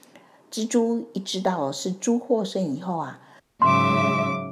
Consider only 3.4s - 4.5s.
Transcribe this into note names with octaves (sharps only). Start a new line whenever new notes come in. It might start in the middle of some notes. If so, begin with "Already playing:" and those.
G#2 C#3 F#3 E5 C6 D6